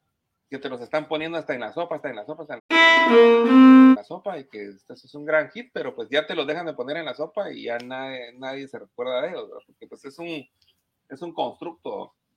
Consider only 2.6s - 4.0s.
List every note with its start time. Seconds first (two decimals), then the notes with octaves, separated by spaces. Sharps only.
2.71 E4
3.08 A#3
3.45 C4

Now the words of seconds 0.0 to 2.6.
que te los están poniendo hasta en la sopa, hasta en la sopa, hasta en